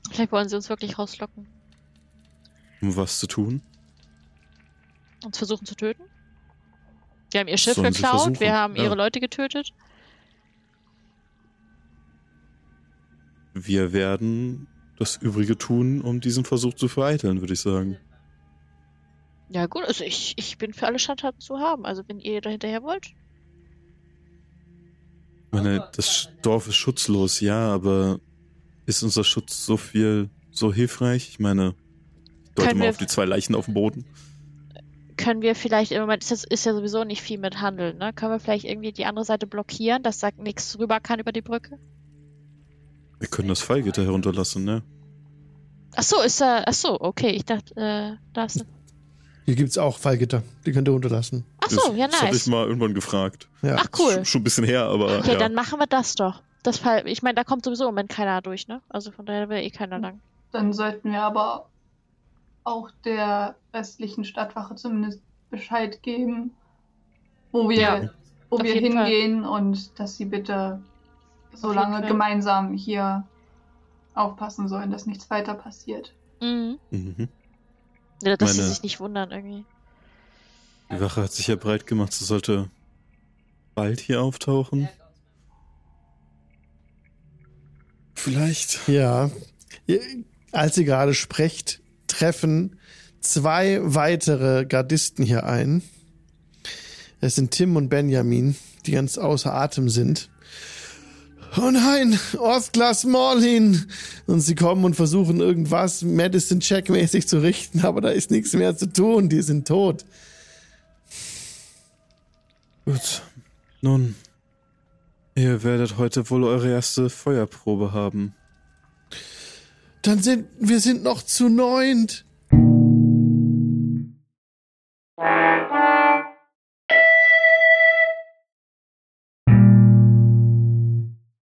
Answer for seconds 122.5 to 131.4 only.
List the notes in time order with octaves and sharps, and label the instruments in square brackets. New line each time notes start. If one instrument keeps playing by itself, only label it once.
[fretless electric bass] A#2 D3 D#3
[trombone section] G#1 E3
D#3 D4
[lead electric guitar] E5
[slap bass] A#2 G3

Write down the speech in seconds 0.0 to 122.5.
Vielleicht wollen sie uns wirklich rauslocken. Um was zu tun? Uns versuchen zu töten? Wir haben ihr Schiff Sollen geklaut, wir haben ja. ihre Leute getötet. Wir werden das Übrige tun, um diesen Versuch zu vereiteln, würde ich sagen. Ja gut, also ich, ich bin für alle Schandtaten zu haben. Also wenn ihr da hinterher wollt. Ich meine, das Dorf ist schutzlos, ja, aber ist unser Schutz so viel, so hilfreich? Ich meine, deute Können mal wir- auf die zwei Leichen auf dem Boden. Können wir vielleicht, im Moment ist, das, ist ja sowieso nicht viel mit Handeln, ne? Können wir vielleicht irgendwie die andere Seite blockieren, dass da nichts rüber kann über die Brücke? Wir können das Fallgitter herunterlassen, ne? Ach so, ist da, ach so, okay, ich dachte, äh, da ist, Hier gibt's auch Fallgitter. Die könnt ihr runterlassen. ach so, das, ja Das hatte ich nice. mal irgendwann gefragt. Ja. Ach cool. Sch- Schon ein bisschen her, aber Ja, ja. dann machen wir das doch. Das Fall, ich meine, da kommt sowieso im Moment keiner durch, ne? Also von daher will eh keiner lang. Dann sollten wir aber auch der restlichen Stadtwache zumindest Bescheid geben, wo wir, Ja. wo wir jeden Fall. hingehen und dass sie bitte so Auf lange gemeinsam hier aufpassen sollen, dass nichts weiter passiert. Mhm. Mhm. Ja, dass sie Meine- sich nicht wundern irgendwie. Die Wache hat sich ja breit gemacht, sie sollte bald hier auftauchen. Vielleicht. Ja. Als ihr gerade sprecht, treffen zwei weitere Gardisten hier ein. Es sind Tim und Benjamin, die ganz außer Atem sind. Oh nein, Orthglas Morlin! Und sie kommen und versuchen irgendwas Medicine-Check-mäßig zu richten, aber da ist nichts mehr zu tun, die sind tot. Gut. Nun, ihr werdet heute wohl eure erste Feuerprobe haben. Dann sind, wir sind noch zu neunt.